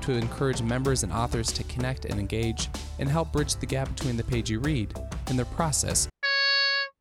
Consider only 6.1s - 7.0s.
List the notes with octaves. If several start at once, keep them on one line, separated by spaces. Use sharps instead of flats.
C#5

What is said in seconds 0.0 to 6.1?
to encourage members and authors to connect and engage and help bridge the gap between the page you read and the process